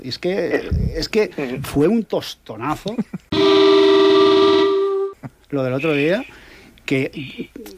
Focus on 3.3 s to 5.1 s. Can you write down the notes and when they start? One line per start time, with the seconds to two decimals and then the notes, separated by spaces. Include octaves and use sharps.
3.33 D#4 E4 G4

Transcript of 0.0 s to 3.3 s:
Y es que es que fue un tostonazo